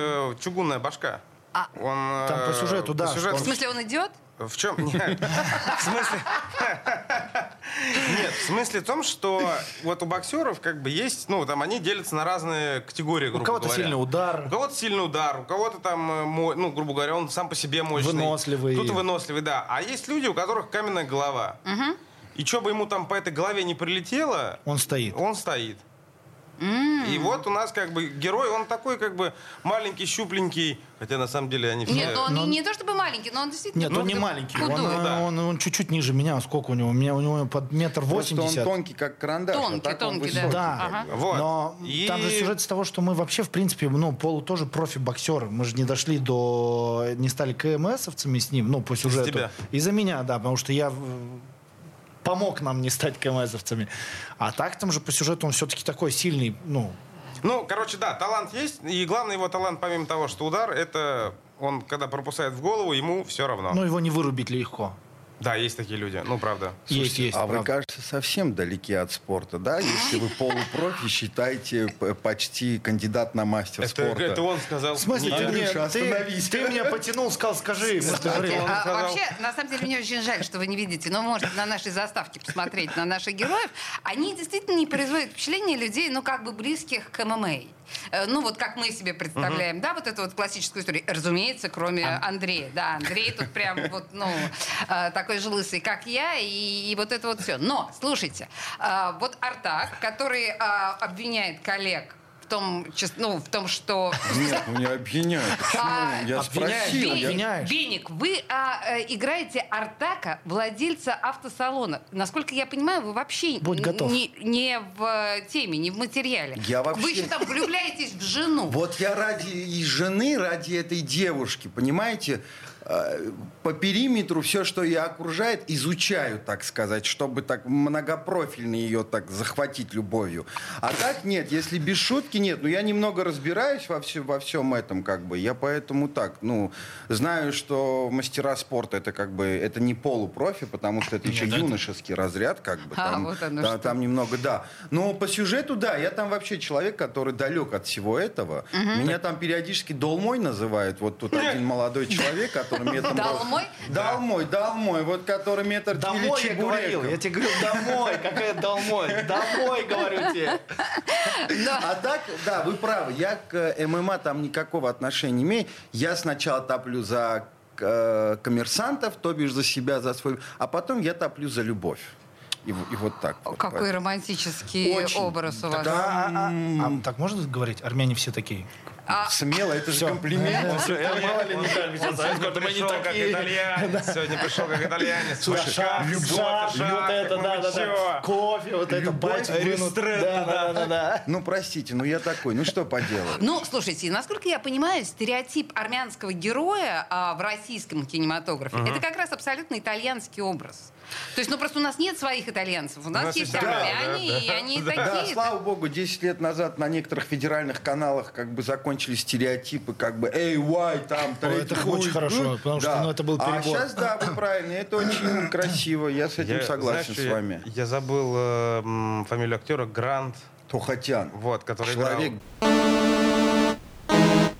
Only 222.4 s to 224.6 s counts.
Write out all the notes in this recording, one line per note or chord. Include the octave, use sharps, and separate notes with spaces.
A3 D4
E3 G#3 D#4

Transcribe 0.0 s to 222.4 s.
э, чугунная башка. А. Он, Там по э, сюжету, да, по сюжету- В смысле, он идет? В чем? Нет. В смысле? Нет, в смысле в том, что вот у боксеров как бы есть, ну, там они делятся на разные категории, У грубо кого-то говоря. сильный удар. У кого-то сильный удар, у кого-то там, э, ну, грубо говоря, он сам по себе мощный. Выносливый. Кто-то выносливый, да. А есть люди, у которых каменная голова. И что бы ему там по этой голове не прилетело, Он стоит. он стоит. И вот у нас как бы герой, он такой как бы маленький, щупленький, хотя на самом деле они все... Нет, ну он но не, то чтобы маленький, но он действительно Нет, он ну, не маленький. Он, худой. да. он, он чуть-чуть ниже меня. Сколько у него? У меня у него под метр Просто он восемьдесят. тонкий, как карандаш. а Тонкий, тонкий, да. Да, Ага. Вот. но И- там же сюжет с того, что мы вообще, в принципе, ну, Полу тоже профи-боксеры. Мы же не дошли до... Не стали КМСовцами с ним, ну, по сюжету. тебя. Из-за меня, да, потому что я помог нам не стать КМСовцами. А так там же по сюжету он все-таки такой сильный, ну, Ну, короче, да, талант есть. И главный его талант, помимо того, что удар, это он, когда пропускает в голову, ему все равно. ну его не вырубить легко. Да, есть такие люди. Ну, правда. есть, есть. А вы, правда. кажется, совсем далеки от спорта, да? Если вы полупрофи, считаете почти кандидат на мастер Это, спорта. это он сказал. В смысле, Не ты, мне, Андрюша, ты, остановись. ты меня потянул, сказал, скажи он А, сказал- Вообще, на самом деле, мне очень жаль, что вы не видите, но можете на нашей заставке посмотреть на наших героев. Они действительно не производят впечатление людей, ну, как бы близких к ММА. Э, Ну, вот как мы себе представляем, да, вот эту вот классическую историю. Разумеется, кроме Андрея. Да, Андрей тут прям вот, ну, э, такой же лысый, как я, и, и вот это вот все. Но, слушайте, э, вот Артак, который обвиняет коллег в том, ну, в том, что Нет, ну не обвиняют. Почему? А, Я спросил. Обвиняешь. Беник, вы а, э, играете Артака, владельца автосалона. Насколько я понимаю, вы вообще Будь готов. Не, не в э, теме, не в материале. Я Вы вообще- еще там влюбляетесь в жену. Вот я ради и жены, ради этой девушки, понимаете, по периметру все, что ее окружает, изучаю, так сказать, чтобы так многопрофильно ее так захватить любовью. А так нет, если без шутки нет, ну я немного разбираюсь во, все, во всем этом, как бы, я поэтому так, ну, знаю, что мастера спорта это как бы, это не полупрофи, потому что это еще юношеский разряд, как бы, А, там, вот оно да, что. там немного, да. Но по сюжету, да, я там вообще человек, который далек от всего этого. Меня там периодически Долмой называют. Вот тут один молодой человек, который метр... Долмой? Долмой, Долмой. Вот который метр Домой я говорил, я тебе говорю, домой, какая домой, домой, говорю тебе. А так, да, вы правы. Я к э, ММА там никакого отношения не имею. Я сначала топлю за э, коммерсантов, то бишь за себя, за свой... А потом я топлю за любовь. И, и вот так. вот. Какой романтический Очень. образ у вас. Да. А, а- а так можно говорить? Армяне все такие. А- Смело, это же Всё. комплимент. Он сегодня пришел как итальянец. Сегодня пришел как итальянец. Слушай, любовь, вот это, ну да, да, да. Кофе, вот это, Да, да. да, да, да. Ну, простите, ну я такой, ну что поделать. Ну, слушайте, насколько я понимаю, стереотип армянского героя а, в российском кинематографе это как раз абсолютно итальянский образ. То есть, ну просто у нас нет своих итальянцев, у нас, нас есть есть- армяне, да, да, и они да. Да, такие. слава богу, 10 лет назад на некоторых федеральных каналах как бы закончились стереотипы, как бы «Эй, вай, там, Ой, это третий очень будет». хорошо, потому что, ну, это был А перебор. сейчас, да, вы правильно, это очень красиво, я с этим Я- согласен знаешь, с я- вами. Я забыл э, фамилию актера Грант, Тухатян. вот, который Человек играл...